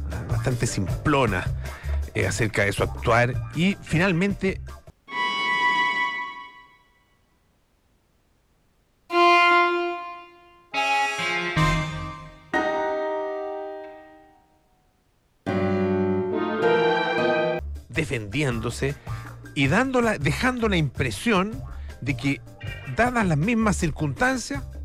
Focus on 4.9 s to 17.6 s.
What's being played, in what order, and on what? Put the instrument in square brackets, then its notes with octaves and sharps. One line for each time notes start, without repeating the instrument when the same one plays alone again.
[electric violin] B5 C#6
[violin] F4
[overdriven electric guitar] C#4 [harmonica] G#4 E5 G#5
[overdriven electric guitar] F3
[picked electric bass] F1 D#3 [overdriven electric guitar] C4 [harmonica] D#4 C6 D6
[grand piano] D#4 A#6 [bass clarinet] G4 [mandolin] F#5 A#5
[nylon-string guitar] G2 F#3
[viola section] A3 D#4 F4
[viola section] E3 G5 [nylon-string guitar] F3 A#4 F5
[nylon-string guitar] F3 B3 D#5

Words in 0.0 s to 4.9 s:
bastante simplonas acerca de su actuar y finalmente